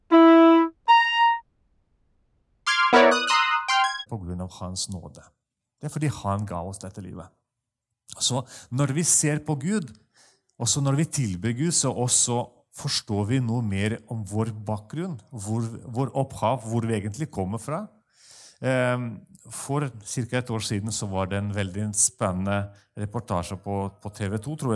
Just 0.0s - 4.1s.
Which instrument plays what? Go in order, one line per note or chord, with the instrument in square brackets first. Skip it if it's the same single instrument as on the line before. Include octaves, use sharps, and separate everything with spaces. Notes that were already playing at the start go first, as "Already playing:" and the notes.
[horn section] E4
A#5
[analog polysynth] C6 D6 F6 G#6
B3 E4 A#4 B4 C#5 D5
D#6 F#6
A#5 C6 D#6 E6 F#6
G5 C6 F6
G#6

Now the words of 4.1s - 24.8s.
pga. Hans nåde. Det er fordi han ga oss dette livet. Så når vi ser på Gud, og så når vi tilber Gud, så også forstår vi noe mer om vår bakgrunn, vår, vår opphav, hvor vi egentlig kommer fra. Ehm, for ca. et år siden så var det en veldig spennende reportasje på, på TV 2 tror